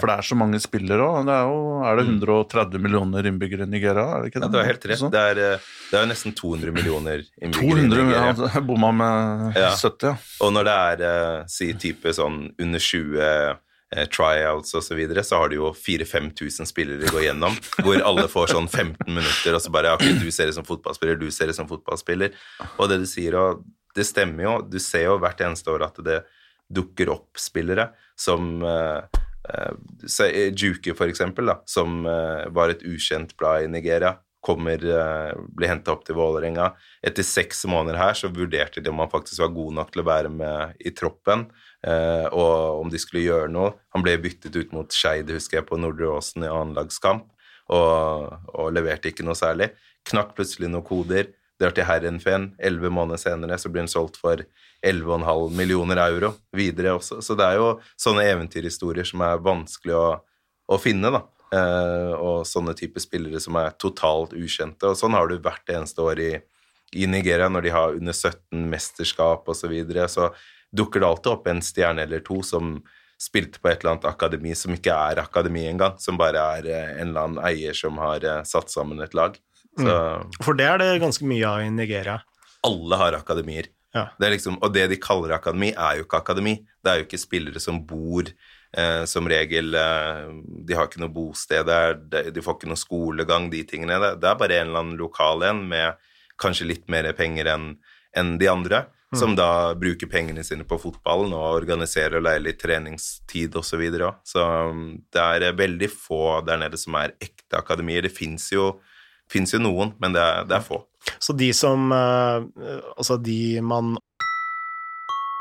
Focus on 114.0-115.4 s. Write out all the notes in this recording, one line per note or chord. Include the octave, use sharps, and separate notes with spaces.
E6 B6
C#6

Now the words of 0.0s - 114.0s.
For det er så mange spillere òg. Er, jo- er det 130 millioner innbyggere i Nigeria? er det ikke Ja, det? du har helt rett. Sånn? Det er, eh, det er jo nesten 200 millioner innbyggere. i Nigeria. ja, jeg bomma med Ja. 70, ja. Og når det er eh, si type sånn under 20 eh, tryouts og så videre, så har du jo 4000-5000 spillere gå gjennom, hvor alle får sånn 15 minutter, og så bare ja, du ser det som fotballspiller, du ser det som fotballspiller. Og det du sier, og det stemmer jo, du ser jo hvert eneste år at det dukker opp spillere som uh, Juke, for eksempel, da, som var et ukjent blad i Nigeria, kommer, blir henta opp til Vålerenga. Etter seks måneder her så vurderte de om han faktisk var god nok til å være med i troppen, og om de skulle gjøre noe. Han ble byttet ut mot Skeid, husker jeg, på Nordre Åsen i annenlagskamp, og, og leverte ikke noe særlig. Knakk plutselig noen koder. Drar til Herrenfeen. Elleve måneder senere så blir den solgt for 11,5 millioner euro videre også. Så det er jo sånne eventyrhistorier som er vanskelig å, å finne, da. Eh, og sånne typer spillere som er totalt ukjente. Og sånn har du hvert eneste år i, i Nigeria, når de har under 17 mesterskap osv. Så, videre, så dukker det alltid opp en stjerne eller to som spilte på et eller annet akademi som ikke er akademi engang, som bare er eh, en eller annen eier som har eh, satt sammen et lag. Så For det er det ganske mye av i Nigeria. alle har akademier. Ja. Det er liksom, og det de kaller akademi, er jo ikke akademi. Det er jo ikke spillere som bor eh, som regel eh, De har ikke noe bosted der, de, får ikke noe skolegang, de tingene. Det, det er bare en eller annen lokal en med kanskje litt mer penger enn enn de andre, som da bruker pengene sine på fotballen og organiserer og leier litt treningstid osv. Så, videre så um, det er eh, veldig få der nede som er ekte akademier. Det fins jo, finnes jo noen, men det er, det er få. Så de som eh, Altså de man